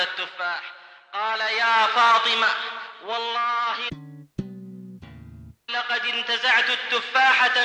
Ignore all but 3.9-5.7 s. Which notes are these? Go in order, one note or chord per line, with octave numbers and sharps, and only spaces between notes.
D3 C#4
B2 F#3 G#3 B3
D#2 A2 C#3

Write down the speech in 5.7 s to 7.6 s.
لقد انتزعت التفاحة